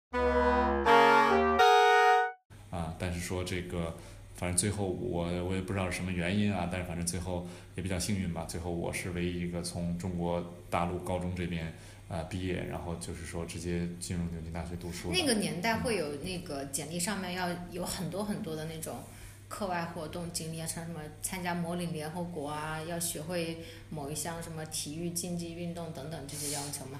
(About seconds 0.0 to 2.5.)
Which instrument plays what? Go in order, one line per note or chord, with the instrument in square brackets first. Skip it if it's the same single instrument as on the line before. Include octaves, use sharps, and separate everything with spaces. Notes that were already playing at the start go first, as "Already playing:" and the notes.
[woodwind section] C#2 [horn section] B3
[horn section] C#3 A#3 [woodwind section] A#4 A5
[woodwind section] D#2 G4
[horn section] G#4 A#4 [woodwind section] F#5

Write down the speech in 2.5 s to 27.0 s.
啊，但是说这个，反正最后我我也不知道是什么原因啊，但是反正最后也比较幸运吧，最后我是唯一一个从中国大陆高中这边啊毕业，然后就是说直接进入牛津大学读书。那个年代会有那个简历上面要有很多很多的那种课外活动经历啊，像什么参加模拟联合国啊，要学会某一项什么体育竞技运动等等这些要求吗？